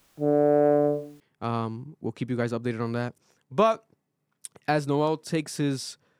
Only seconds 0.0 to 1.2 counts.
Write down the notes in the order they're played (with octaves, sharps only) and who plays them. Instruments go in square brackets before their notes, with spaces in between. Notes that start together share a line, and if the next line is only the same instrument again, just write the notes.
[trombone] D3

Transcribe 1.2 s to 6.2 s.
Um, we'll keep you guys updated on that. But as Noel takes his